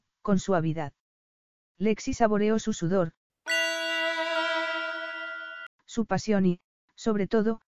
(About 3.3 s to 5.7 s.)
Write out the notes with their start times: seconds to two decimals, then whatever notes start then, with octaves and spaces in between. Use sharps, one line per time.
3.48 E4 F#6 B6 F7
4.36 F6